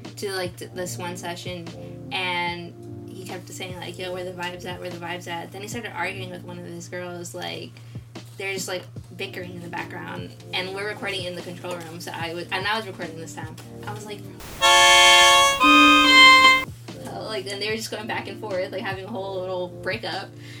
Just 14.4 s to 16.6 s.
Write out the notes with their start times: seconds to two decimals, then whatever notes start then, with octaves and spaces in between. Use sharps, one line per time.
14.62 F4 C#5 A5
15.61 D4 C5 D#6
16.06 C6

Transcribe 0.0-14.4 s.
to like this one session and he kept saying like yo where the vibes at where the vibes at then he started arguing with one of his girls like they're just like bickering in the background mm. and we're recording in the control room so i was and i was recording this time i was like